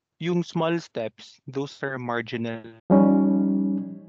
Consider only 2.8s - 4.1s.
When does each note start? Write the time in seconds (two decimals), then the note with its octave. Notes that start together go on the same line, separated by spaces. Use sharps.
2.90 F3 G3 C#4 D#4